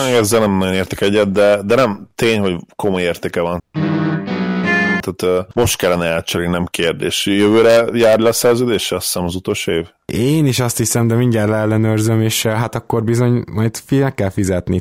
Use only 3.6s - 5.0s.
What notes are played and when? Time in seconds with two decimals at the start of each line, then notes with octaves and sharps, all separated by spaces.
3.76 G2 D#3 E3
4.27 F#3 B3
4.64 F#2 G#3 F4 F5